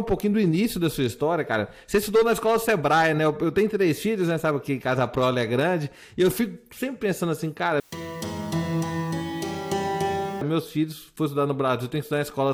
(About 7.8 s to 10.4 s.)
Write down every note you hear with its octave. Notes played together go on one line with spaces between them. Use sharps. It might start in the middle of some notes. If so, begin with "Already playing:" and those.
E3
G#2
E3
E3
C#4
G3
G3
G3